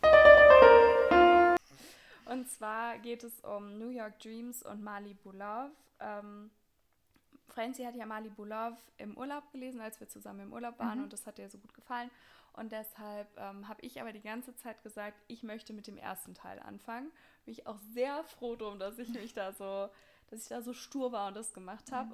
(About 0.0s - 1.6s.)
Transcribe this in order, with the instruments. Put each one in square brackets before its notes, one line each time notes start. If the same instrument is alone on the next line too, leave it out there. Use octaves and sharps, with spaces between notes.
[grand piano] D#5
D5
D5
D5
C5
A#4
F4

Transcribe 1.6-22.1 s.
Und zwar geht es um New York Dreams und Malibu Love. Ähm, Franzi hat ja Malibu Love im Urlaub gelesen, als wir zusammen im Urlaub waren Mhm. und das hat ihr so gut gefallen. Und deshalb ähm, habe ich aber die ganze Zeit gesagt, ich möchte mit dem ersten Teil anfangen. Bin ich auch sehr froh drum, dass ich mich da so, dass ich da so stur war und das gemacht habe.